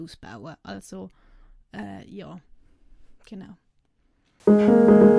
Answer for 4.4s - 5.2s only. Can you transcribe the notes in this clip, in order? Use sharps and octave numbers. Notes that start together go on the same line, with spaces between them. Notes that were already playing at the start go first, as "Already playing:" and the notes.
G#3
A#3
G#3
G#3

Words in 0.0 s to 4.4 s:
ausbauen. Also äh, ja, genau.